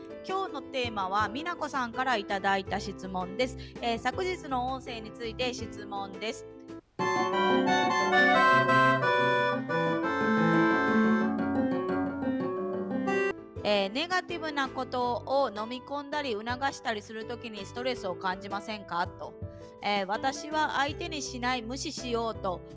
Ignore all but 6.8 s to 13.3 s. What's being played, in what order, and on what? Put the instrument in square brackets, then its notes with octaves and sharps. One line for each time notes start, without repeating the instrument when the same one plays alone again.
[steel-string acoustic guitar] F#3 [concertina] A5 C6
[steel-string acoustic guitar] F#4
[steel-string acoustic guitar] G2 [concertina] G5 B5
[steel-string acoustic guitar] C4
[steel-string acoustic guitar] F#3 [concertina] F#5 A5
[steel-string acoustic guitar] F#4
[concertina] A5 C6
[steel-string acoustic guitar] G2
[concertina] D5 F#5
[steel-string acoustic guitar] C4
[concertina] F#5
[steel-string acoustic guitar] F#3 [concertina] C5 E5
[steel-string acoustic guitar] C3
[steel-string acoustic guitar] C3 [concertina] C5 E5
[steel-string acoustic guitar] C4
[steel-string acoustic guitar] F#3 [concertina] B4 D5
[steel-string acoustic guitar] C3
C3
C4
[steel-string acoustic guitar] E3 [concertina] B4 D5
[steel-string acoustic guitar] E4
[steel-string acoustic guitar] F#2 [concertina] A4 C5
[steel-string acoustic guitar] A3
E3
E4
F#2
A3
F#3
F#2
F#2
C4
F#3
F#2
F#2
C4
F#3
G2
G2
C4
[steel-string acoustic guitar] F#3 [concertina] G4